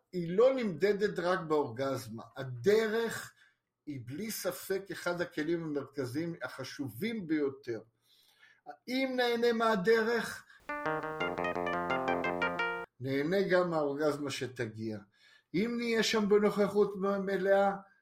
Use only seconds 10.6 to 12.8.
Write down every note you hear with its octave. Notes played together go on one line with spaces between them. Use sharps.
D4
D#3
D#3
F2 F5
F2
D#5
F2
D5
F3
C3 F5
F2 G5
F2 C5
F3 A#4
A#4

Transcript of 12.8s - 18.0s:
נהנה גם מהאורגזמה שתגיע. אם נהיה שם בנוכחות מלאה,